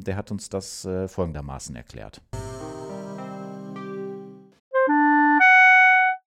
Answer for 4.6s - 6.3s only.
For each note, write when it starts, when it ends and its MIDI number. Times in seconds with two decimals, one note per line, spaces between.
4.74 4.84 72
4.88 5.39 62
5.40 6.11 78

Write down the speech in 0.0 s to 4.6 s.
der hat uns das äh, folgendermaßen erklärt.